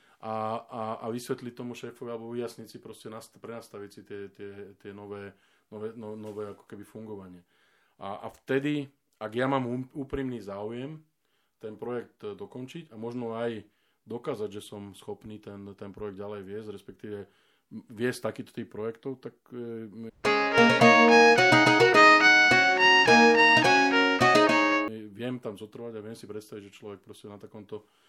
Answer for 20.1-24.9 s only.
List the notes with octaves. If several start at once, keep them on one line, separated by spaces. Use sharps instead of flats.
G#3 C#4 G#4
A#3 A#4
C#4
A#3 D#4 C#5
G#5
C#4 F#4 F#5
D#4 G#4
D#4 G#4
F#4 A#4
D#4 G#4 D#5
F#5
C#4 F#4
A#5
A#3 D#4 G#5
A#5
D#4
C#4 F#4 G#5
A#4
C#4 F#4 D#5
D#4 G#4
D#4 G#4 C#5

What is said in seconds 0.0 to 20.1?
a, a, a vysvetliť tomu šéfovi alebo vyjasniť si proste, nast- prenastaviť si tie, tie, tie nové, nové, no, nové ako keby fungovanie. A, a vtedy, ak ja mám úprimný záujem ten projekt dokončiť a možno aj dokázať, že som schopný ten, ten projekt ďalej viesť, respektíve viesť takýto typ projektov, tak e,